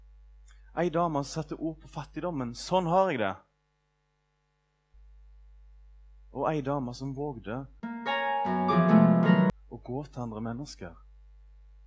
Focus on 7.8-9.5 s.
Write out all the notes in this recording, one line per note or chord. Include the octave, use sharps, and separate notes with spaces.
A#3
A#4 C#5 G#5 A#5
F#2 B3
E3 F3 G#4 D6
C3 F3 G#3 A3 B3
D#3 F#3 A3 A#4 B4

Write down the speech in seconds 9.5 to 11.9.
å gå til andre mennesker.